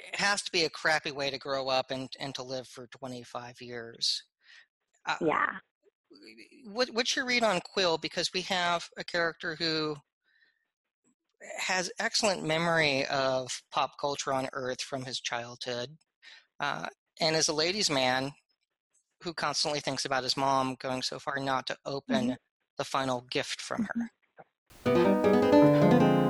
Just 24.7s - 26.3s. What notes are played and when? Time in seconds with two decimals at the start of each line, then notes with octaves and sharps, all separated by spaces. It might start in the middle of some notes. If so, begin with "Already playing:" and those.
24.86 C3 B3
24.95 F3
25.05 G3 D#4
25.24 G3 G#4
25.33 B3
25.42 C4 B4
25.52 D4
25.62 D3
25.81 F3 G#3
25.91 B3
26.00 G#3 C4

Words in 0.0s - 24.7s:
has to be a crappy way to grow up and, and to live for 25 years. Uh, Yeah. what, what's your read on Quill? Because we have a character who has excellent memory of pop culture on Earth from his childhood, uh, and as a ladies' man who constantly thinks about his mom going so far not to open Mhm. the final gift from her.